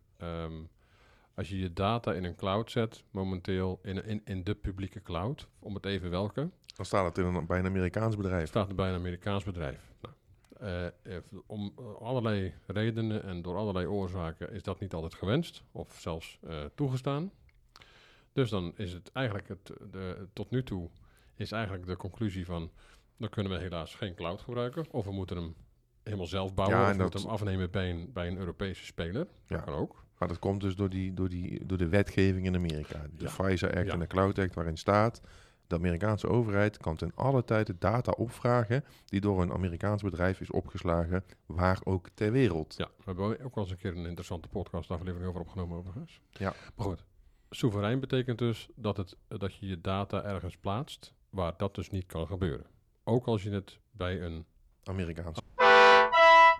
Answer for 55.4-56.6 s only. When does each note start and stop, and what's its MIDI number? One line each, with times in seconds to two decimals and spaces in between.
55.60 56.04 57
55.60 56.04 67
55.60 56.04 71
56.13 56.48 76
56.13 56.48 83